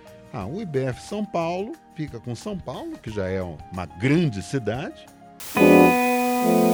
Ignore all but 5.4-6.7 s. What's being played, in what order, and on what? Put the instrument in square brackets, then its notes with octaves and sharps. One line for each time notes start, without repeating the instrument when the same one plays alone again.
[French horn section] F2 F3 G#3 D4 F#4 [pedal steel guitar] B3 B4
[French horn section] F3 A3